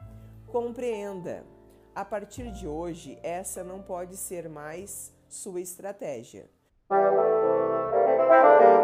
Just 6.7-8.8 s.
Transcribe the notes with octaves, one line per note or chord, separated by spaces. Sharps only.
E2 E3 G3
G3
A3
C2 C3 E3
D2 C3 E3 G3 A#3
A3 C4
C4 E4
C4 E4
E2 D3 A#3 D4
G3 A#3